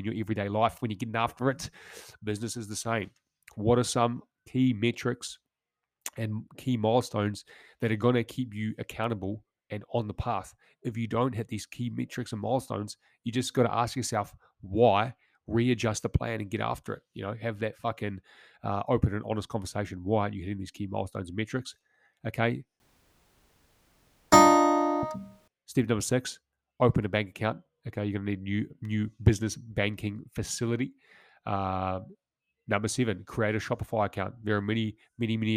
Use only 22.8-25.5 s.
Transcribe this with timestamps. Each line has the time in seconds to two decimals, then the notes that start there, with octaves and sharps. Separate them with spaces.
24.32 D4 D#4 F4